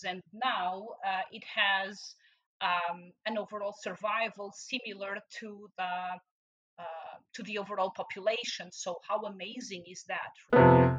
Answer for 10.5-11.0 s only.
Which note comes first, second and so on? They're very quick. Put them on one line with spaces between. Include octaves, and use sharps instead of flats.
B3 C3 F2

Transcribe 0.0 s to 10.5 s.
and now uh, it has um, an overall survival similar to the uh, to the overall population. So how amazing is that,